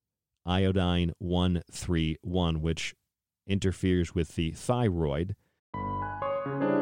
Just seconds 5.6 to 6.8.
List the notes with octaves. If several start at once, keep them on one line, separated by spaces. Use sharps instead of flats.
G1 B5
G#5 F#6
C#5 C6 C#6 D#6
C#3
G3 D4 E4 G#4 C5 C#5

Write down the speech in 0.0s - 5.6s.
iodine 131, which interferes with the thyroid,